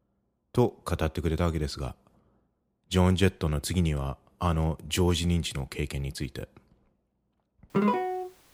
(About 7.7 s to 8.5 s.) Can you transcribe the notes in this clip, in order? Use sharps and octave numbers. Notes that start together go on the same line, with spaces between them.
G3
G#3
B4
F#4